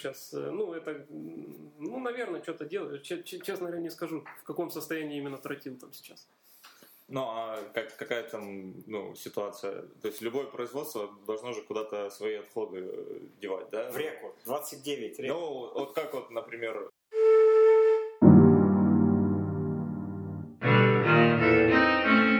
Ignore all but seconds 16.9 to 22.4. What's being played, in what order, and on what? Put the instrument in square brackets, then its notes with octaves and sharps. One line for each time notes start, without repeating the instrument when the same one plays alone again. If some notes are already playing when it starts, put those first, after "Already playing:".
[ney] A4
[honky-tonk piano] G2 A#2 D#3 E3 F#3 G3
[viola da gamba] B2 D3 G3
A#2 D#3 F4
E2 A#2 A4
C4 D#4
A3 C4 C#4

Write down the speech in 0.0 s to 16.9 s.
сейчас, ну это, ну наверное, что-то делают. Че- че- Честно говоря, не скажу, в каком состоянии именно тротил там сейчас. Ну, а как, какая там ну, ситуация? То есть любое производство должно же куда-то свои отходы э, девать, да? В реку. 29 рек. Ну, вот как вот, например,